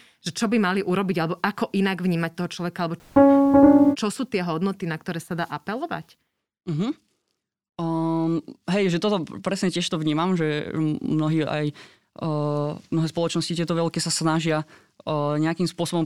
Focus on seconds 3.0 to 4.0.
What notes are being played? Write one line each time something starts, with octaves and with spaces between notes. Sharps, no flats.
C#4
C#4
D4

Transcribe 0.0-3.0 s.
že čo by mali urobiť, alebo ako inak vnímať toho človeka, alebo